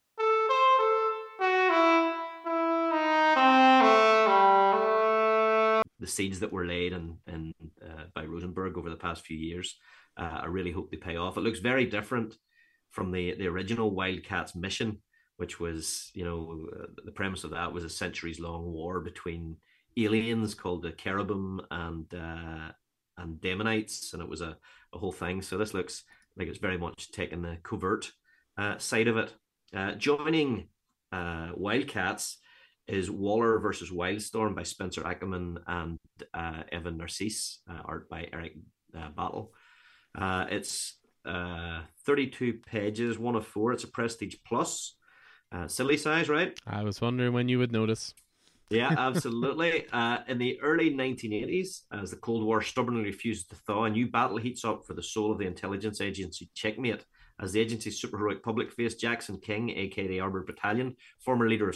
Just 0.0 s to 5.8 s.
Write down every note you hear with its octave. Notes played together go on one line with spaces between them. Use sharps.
A4
C5
A4
F#4
E4
E4
D#4
C4
A3
G3
A3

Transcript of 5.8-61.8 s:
the seeds that were laid and and uh, by Rosenberg over the past few years. I really hope they pay off. It looks very different from the the original Wildcats mission, which was you know the premise of that was a centuries long war between aliens called the cherubim and uh, and Daemonites, and it was a, a whole thing. So this looks like it's very much taking the covert uh, side of it. Uh, joining uh, Wildcats is Waller versus Wildstorm by Spencer Ackerman and uh, Evan Narcisse, uh, art by Eric Battle. it's 32 pages, one of four. It's a Prestige Plus. silly size, right? I was wondering when you would notice. Yeah, absolutely. uh, in the early 1980s, as the Cold War stubbornly refuses to thaw, a new battle heats up for the soul of the intelligence agency Checkmate. As the agency's superheroic public face Jackson King, aka the Armored Battalion, former leader of